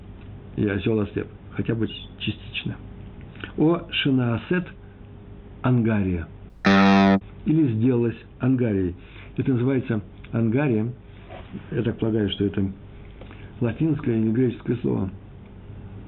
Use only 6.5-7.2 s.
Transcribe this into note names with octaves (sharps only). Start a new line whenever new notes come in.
G2